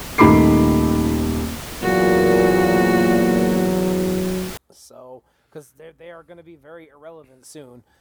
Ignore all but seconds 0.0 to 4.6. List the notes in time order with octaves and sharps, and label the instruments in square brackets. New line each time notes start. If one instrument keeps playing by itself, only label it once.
[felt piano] D#1 D#3 A3 B5 D6 C7
[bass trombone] E2 [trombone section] A#2 [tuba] F#3 [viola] F#4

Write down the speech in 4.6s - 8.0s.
so because they they are going to be very irrelevant soon,